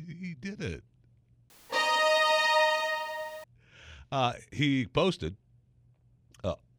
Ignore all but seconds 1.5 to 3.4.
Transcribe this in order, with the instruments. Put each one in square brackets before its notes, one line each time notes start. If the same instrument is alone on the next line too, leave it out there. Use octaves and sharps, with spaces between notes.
[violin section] D#5 A#5